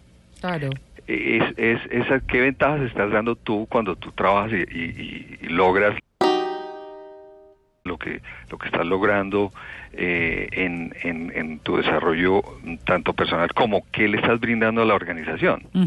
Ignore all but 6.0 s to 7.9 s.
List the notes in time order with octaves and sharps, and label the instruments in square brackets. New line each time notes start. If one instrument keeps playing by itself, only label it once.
[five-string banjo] D#4 G4 [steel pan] F#4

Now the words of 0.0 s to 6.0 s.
Claro. Es, es, esa, ¿Qué ventajas estás dando tú cuando tú trabajas y, y- y logras